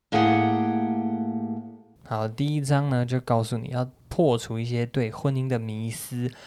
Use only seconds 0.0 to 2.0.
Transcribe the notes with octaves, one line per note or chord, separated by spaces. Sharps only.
A2 A#3 G4 G#4 F#5 G5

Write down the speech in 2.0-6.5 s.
好，第一章呢就告诉你要破除一些对婚姻的迷思。